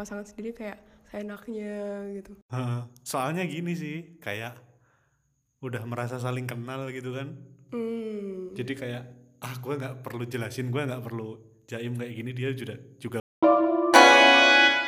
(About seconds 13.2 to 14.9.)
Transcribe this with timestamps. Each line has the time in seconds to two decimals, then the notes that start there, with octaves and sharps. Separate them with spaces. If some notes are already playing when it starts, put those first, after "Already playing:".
13.42 E4 F4 D5
13.94 C#3 B3 C#4 B4 F#5 G#5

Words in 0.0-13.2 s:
pasangan sendiri kayak seenaknya gitu. Soalnya gini sih, kayak udah merasa saling kenal gitu kan. Hmm. Jadi kayak ah gue nggak perlu jelasin, gue nggak perlu jaim kayak gini dia juga juga